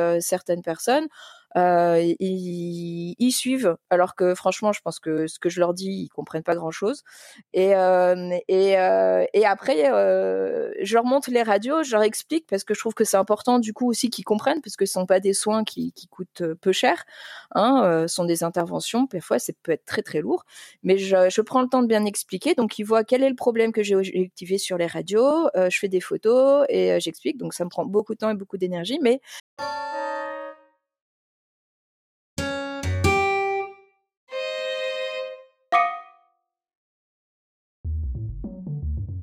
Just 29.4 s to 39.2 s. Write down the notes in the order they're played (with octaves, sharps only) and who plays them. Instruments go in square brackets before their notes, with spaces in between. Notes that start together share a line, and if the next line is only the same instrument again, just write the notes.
[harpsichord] C#4 D5 [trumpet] C#5 [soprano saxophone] A5
[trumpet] D#4 [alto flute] C#5
[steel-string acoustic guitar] C#4
F#2
G4
[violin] C5 D#5
[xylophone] F5 F#5 D6 D#6 C#7 D#7
[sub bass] D#2
B1
A2
F#1
F#3
D3
D2
G2
F#2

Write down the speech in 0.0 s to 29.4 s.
certaines personnes. Euh, ils, ils, suivent, alors que franchement, je pense que ce que je leur dis, ils comprennent pas grand-chose. Et euh, et, euh, et après, je leur montre les radios, je leur explique parce que je trouve que c'est important du coup aussi qu'ils comprennent parce que ce sont pas des soins qui, qui coûtent peu cher hein, euh, sont des interventions. Parfois, ça peut être très très lourd, mais je, je, prends le temps de bien expliquer. Donc, ils voient quel est le problème que j'ai objectivé sur les radios. Euh, je fais des photos et euh, j'explique. Donc, ça me prend beaucoup de temps et beaucoup d'énergie, mais